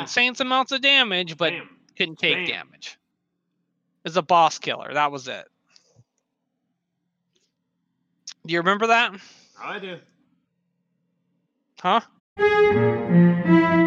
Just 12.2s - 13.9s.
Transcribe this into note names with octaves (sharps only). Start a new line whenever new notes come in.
G#4
A#2
F3
E4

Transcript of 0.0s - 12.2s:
insane amounts of damage, but Damn. couldn't take Damn. damage. It's a boss killer. That was it. Do you remember that? I do. Huh?